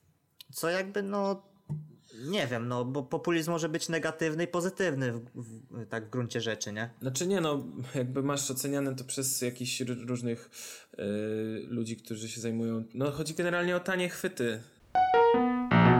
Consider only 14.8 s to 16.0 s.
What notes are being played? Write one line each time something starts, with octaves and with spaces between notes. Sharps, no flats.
F#5
A#4
B3
A#1
B2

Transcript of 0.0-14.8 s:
Co jakby, no, nie wiem, no, bo populizm może być negatywny i pozytywny w, w, tak w gruncie rzeczy, nie? Znaczy nie no, jakby masz oceniane to przez jakichś różnych ludzi, którzy się zajmują, no chodzi generalnie o tanie chwyty,